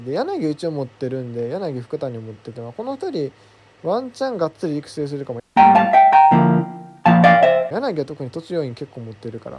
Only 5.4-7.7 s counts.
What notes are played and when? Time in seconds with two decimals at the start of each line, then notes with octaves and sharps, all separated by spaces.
5.56 A2 G3 A#3 G5 A#5
5.75 F5 A5
5.93 E5 G5
6.12 G5 A#5
6.31 D3 F3 A#3 E4
7.06 A#2 F3 A#3 E4 F5 A5
7.24 D5 F5
7.43 C5 E5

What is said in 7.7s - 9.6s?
柳は特に土要員結構持ってるから。